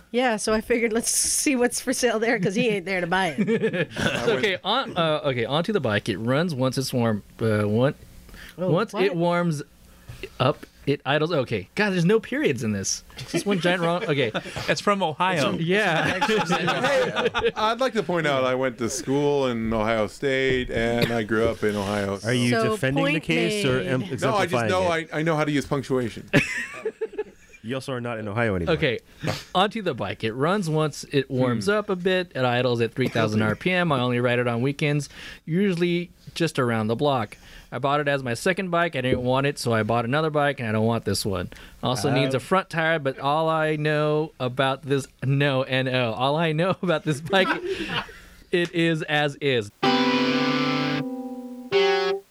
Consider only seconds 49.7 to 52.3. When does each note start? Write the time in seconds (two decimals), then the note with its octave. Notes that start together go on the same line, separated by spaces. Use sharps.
49.84 D3 B3 C4 G4 B4
51.73 F#3 G4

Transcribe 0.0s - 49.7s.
Yeah, so I figured let's see what's for sale there because he ain't there to buy it. okay, on uh, okay, onto the bike. It runs once it's warm. Uh, one, Oh, once what? it warms up, it idles. Okay, God, there's no periods in this. It's just one giant wrong. Okay, It's from Ohio. yeah. I'd like to point out I went to school in Ohio State and I grew up in Ohio. Are you So, defending the point case or made. em- No, I just know? I, I know how to use punctuation. You also are not in Ohio anymore. Okay, onto the bike. It runs once it warms Hmm. up a bit. It idles at 3,000 RPM. I only ride it on weekends, usually just around the block. I bought it as my second bike. I didn't want it, so I bought another bike, and I don't want this one. Also needs a front tire, but all I know about this, no, N-O, all I know about this bike, it is as is.